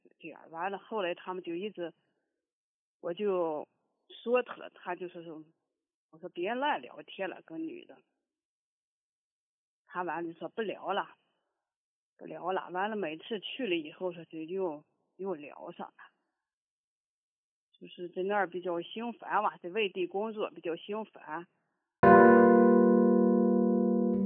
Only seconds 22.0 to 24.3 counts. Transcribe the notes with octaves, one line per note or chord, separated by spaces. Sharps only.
G3 A#3 F4 B4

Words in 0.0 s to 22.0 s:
这样。完了，后来他们就一直，我就说他，他就是说，我说别乱聊天了，跟女的。他完了就说不聊了，不聊了。完了，每次去了以后说就又。又聊上了，就是在那儿比较心烦吧，在外地工作比较心烦，